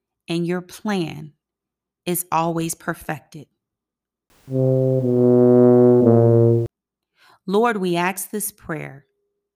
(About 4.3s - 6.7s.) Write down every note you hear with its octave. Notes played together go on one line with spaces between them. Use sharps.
C3
B2
A#2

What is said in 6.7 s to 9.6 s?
Lord, we ask this prayer